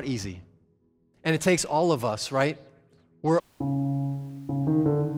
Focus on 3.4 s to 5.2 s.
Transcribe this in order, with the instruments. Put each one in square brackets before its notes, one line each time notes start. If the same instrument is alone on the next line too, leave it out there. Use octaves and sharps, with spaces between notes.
[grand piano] C#3
C#3
D#3
D3